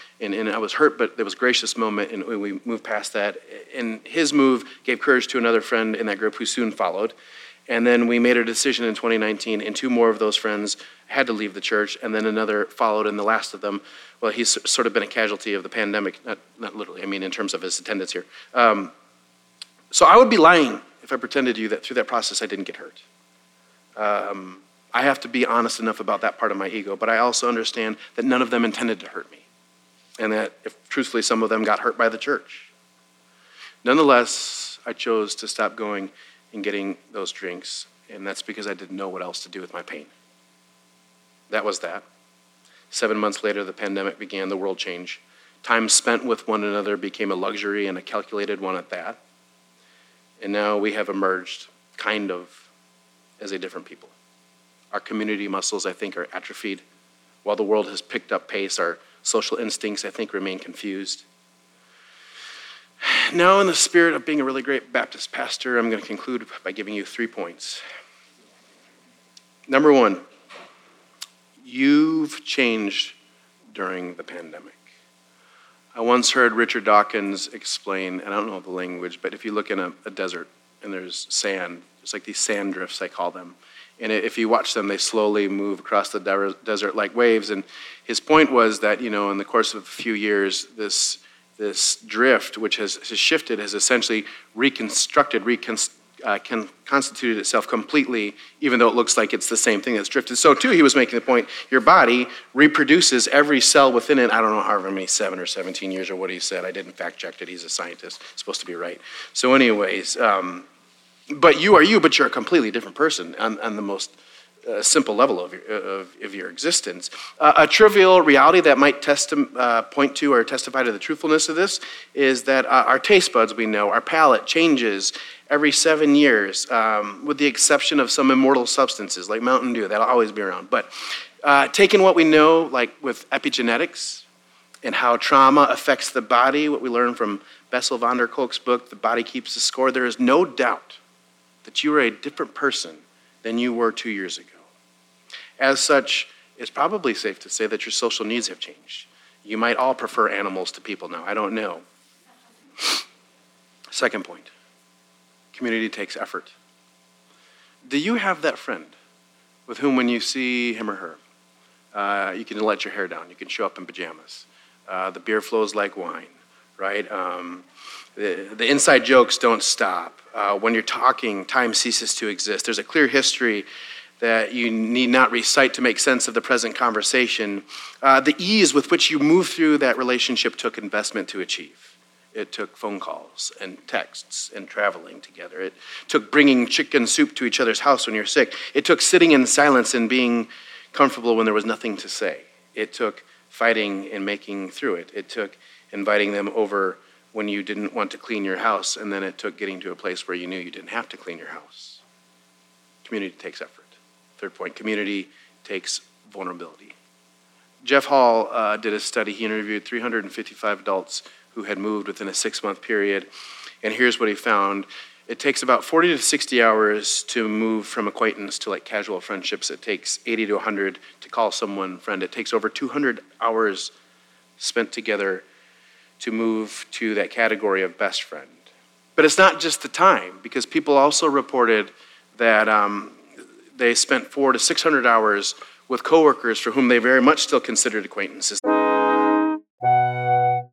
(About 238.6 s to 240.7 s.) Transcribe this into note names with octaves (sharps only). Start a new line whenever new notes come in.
G#3 B3 C#4 D#4
B2 F#5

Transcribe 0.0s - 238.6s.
And, and I was hurt, but there was a gracious moment, and we moved past that. And his move gave courage to another friend in that group who soon followed. And then we made a decision in 2019, and two more of those friends had to leave the church, and then another followed, and the last of them, well, he's sort of been a casualty of the pandemic, not, not literally, I mean, in terms of his attendance here. Um, so I would be lying if I pretended to you that through that process I didn't get hurt. Um, I have to be honest enough about that part of my ego, but I also understand that none of them intended to hurt me, and that if truthfully some of them got hurt by the church. Nonetheless, I chose to stop going and getting those drinks, and that's because I didn't know what else to do with my pain. That was that. Seven months later, the pandemic began, the world changed. Time spent with one another became a luxury and a calculated one at that. And now we have emerged, kind of, as a different people. Our community muscles, I think, are atrophied. While the world has picked up pace, our social instincts, I think, remain confused. Now, in the spirit of being a really great Baptist pastor, I'm going to conclude by giving you three points. Number one, you've changed during the pandemic. I once heard Richard Dawkins explain, and I don't know the language, but if you look in a, a desert and there's sand, it's like these sand drifts, I call them. And if you watch them, they slowly move across the desert like waves. And his point was that, you know, in the course of a few years, this this drift, which has, has shifted, has essentially reconstructed, reconstructed uh, can constitute itself completely, even though it looks like it's the same thing that's drifted. So, too, he was making the point your body reproduces every cell within it. I don't know however many, seven or 17 years or what he said. I didn't fact check it. He's a scientist, supposed to be right. So, anyways, um, but you are you, but you're a completely different person on, on the most a simple level of your, of, of your existence. Uh, a trivial reality that might testi- uh, point to or testify to the truthfulness of this is that uh, our taste buds, we know, our palate changes every seven years, um, with the exception of some immortal substances like Mountain Dew, that'll always be around. But uh, taking what we know, like with epigenetics and how trauma affects the body, what we learn from Bessel van der Kolk's book, The Body Keeps the Score, there is no doubt that you are a different person than you were two years ago. As such, it's probably safe to say that your social needs have changed. You might all prefer animals to people now. I don't know. Second point community takes effort. Do you have that friend with whom, when you see him or her, uh, you can let your hair down, you can show up in pajamas? Uh, the beer flows like wine, right? Um, the, the, inside jokes don't stop. Uh, when you're talking, time ceases to exist. There's a clear history that you need not recite to make sense of the present conversation. Uh, the ease with which you move through that relationship took investment to achieve. It took phone calls and texts and traveling together. It took bringing chicken soup to each other's house when you're sick. It took sitting in silence and being comfortable when there was nothing to say. It took fighting and making through it. It took inviting them over when you didn't want to clean your house, and then it took getting to a place where you knew you didn't have to clean your house. Community takes effort. Third point community takes vulnerability. Jeff Hall uh, did a study. He interviewed 355 adults who had moved within a six month period. And here's what he found it takes about 40 to 60 hours to move from acquaintance to like casual friendships. It takes 80 to 100 to call someone friend. It takes over 200 hours spent together to move to that category of best friend. But it's not just the time, because people also reported that um, they spent four to 600 hours with coworkers for whom they very much still considered acquaintances.